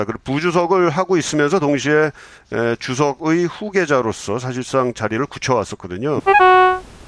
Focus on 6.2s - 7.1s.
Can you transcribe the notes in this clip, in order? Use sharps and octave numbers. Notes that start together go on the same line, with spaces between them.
G4
G#5
F#4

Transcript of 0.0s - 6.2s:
그 부주석을 하고 있으면서 동시에 에, 주석의 후계자로서 사실상 자리를 굳혀왔었거든요.